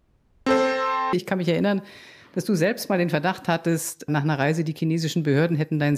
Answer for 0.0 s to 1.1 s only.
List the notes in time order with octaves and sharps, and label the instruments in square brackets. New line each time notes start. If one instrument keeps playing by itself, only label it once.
[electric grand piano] C4 A4 C5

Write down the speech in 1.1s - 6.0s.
Ich kann mich erinnern, dass du selbst mal den Verdacht hattest, nach einer Reise die chinesischen Behörden hätten dein